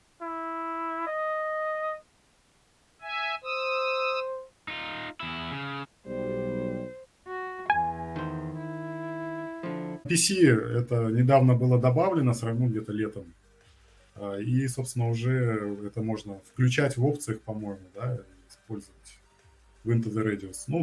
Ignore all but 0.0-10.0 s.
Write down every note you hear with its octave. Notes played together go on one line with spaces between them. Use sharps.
E4
D#5
E5 G#5
C5 D#6 E6
D#4 F4
E2 E4
C#3
B1 G3 C5
F#4
E2 G#5
D#3 C5
E4
D3 F3